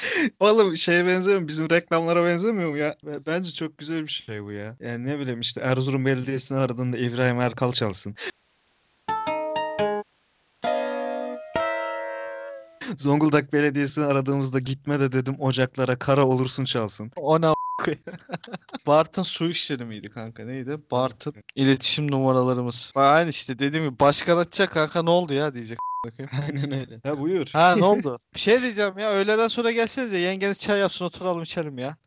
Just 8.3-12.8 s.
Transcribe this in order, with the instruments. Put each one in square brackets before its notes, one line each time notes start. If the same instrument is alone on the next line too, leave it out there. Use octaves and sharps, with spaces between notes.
[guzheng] A4
D#4
A#5
G#3
[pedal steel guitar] B3 D4 [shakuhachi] C#5 [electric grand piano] D#5 F5
[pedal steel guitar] A#4 C5 [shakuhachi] C#5 [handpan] E5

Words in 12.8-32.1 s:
Zonguldak Belediyesi'ni aradığımızda gitme de dedim ocaklara kara olursun çalsın. O ne a**ına koyayım? Bartın su işleri miydi kanka neydi? Bartın iletişim numaralarımız. Aynı işte dediğim gibi başkan açacak kanka ne oldu ya diyecek. a**ına koyayım. Aynen öyle. Ya buyur. Ha ne oldu? Bir şey diyeceğim ya öğleden sonra gelseniz ya yengeniz çay yapsın oturalım içelim ya.